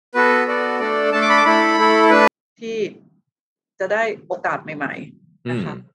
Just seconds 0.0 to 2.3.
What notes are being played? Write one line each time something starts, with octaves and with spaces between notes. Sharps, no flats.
B3 F#4 A4 B4
B3 F#4 A4 D5
A3 D4 A4 D5
A3 D4 A4 A5
D6
B5
D6
A3 E4 A4 B5
A3 E4 A4
A3 D4 B4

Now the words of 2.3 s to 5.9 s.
ที่จะได้โอกาสใหม่ ๆ นะคะ